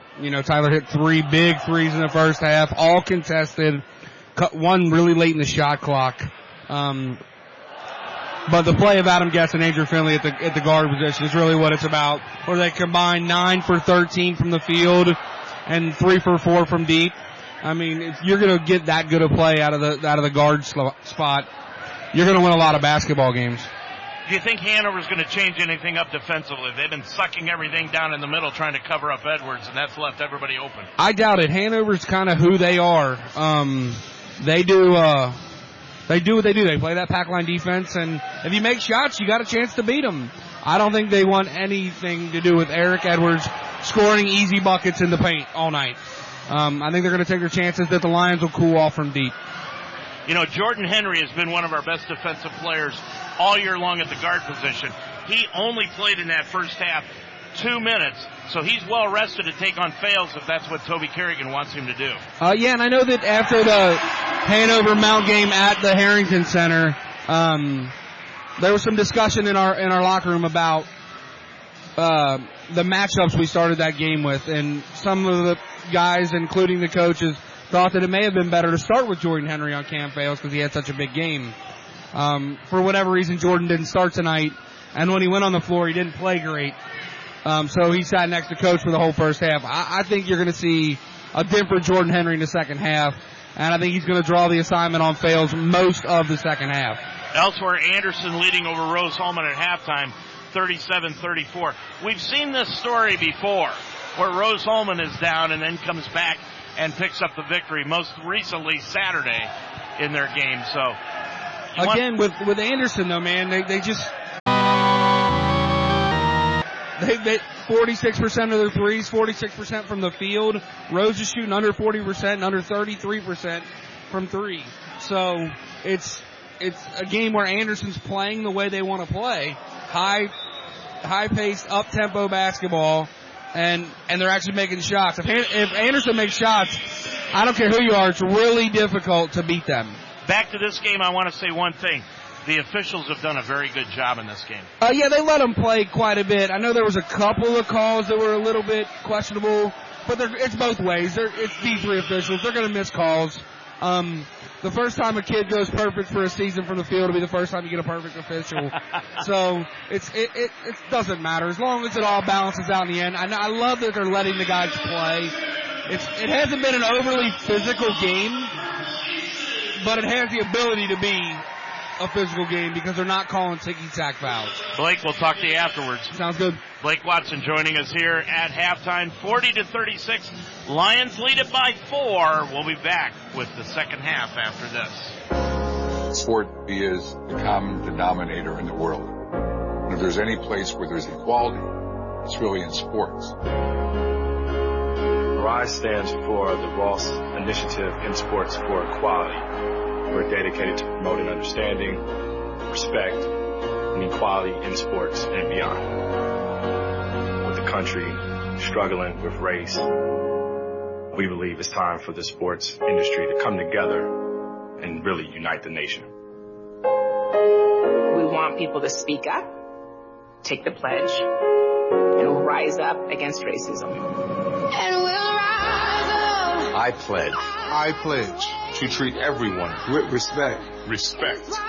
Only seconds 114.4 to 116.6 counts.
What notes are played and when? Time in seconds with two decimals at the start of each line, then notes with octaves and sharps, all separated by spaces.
114.46 B2 G3 B3 D#5
114.65 D#5
114.74 C#5
115.01 C#5
115.28 E2 C#3 G3 B4
115.49 C#5
115.69 C#5
115.90 G4
116.11 E2 D#3 A#3 A#4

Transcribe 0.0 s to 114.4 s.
you know, Tyler hit three big threes in the first half, all contested. Cut one really late in the shot clock. Um, but the play of Adam Getz and Andrew Finley at the at the guard position is really what it's about. Where they combine nine for thirteen from the field and three for four from deep. I mean, if you're going to get that good a play out of the out of the guard spot, you're going to win a lot of basketball games. Do you think Hanover's going to change anything up defensively? They've been sucking everything down in the middle trying to cover up Edwards, and that's left everybody open. I doubt it. Hanover's kind of who they are. Um, they do, uh, they do what they do. They play that pack line defense, and if you make shots, you got a chance to beat them. I don't think they want anything to do with Eric Edwards scoring easy buckets in the paint all night. Um, I think they're going to take their chances that the Lions will cool off from deep. You know, Jordan Henry has been one of our best defensive players all year long at the guard position. He only played in that first half two minutes, so he's well rested to take on Fales if that's what Toby Kerrigan wants him to do. Uh, yeah, and I know that after the Hanover Mount game at the Harrington Center, um, there was some discussion in our in our locker room about uh, the matchups we started that game with, and some of the guys, including the coaches, thought that it may have been better to start with Jordan Henry on Cam Fales because he had such a big game. Um, for whatever reason, Jordan didn't start tonight, and when he went on the floor, he didn't play great. Um, so he sat next to coach for the whole first half. I, I think you're going to see a different Jordan Henry in the second half, and I think he's going to draw the assignment on Fales most of the second half. Elsewhere, Anderson leading over Rose-Hulman at halftime, 37-34. We've seen this story before, where Rose-Hulman is down and then comes back and picks up the victory. Most recently Saturday in their game. So again with with Anderson though, man, they they just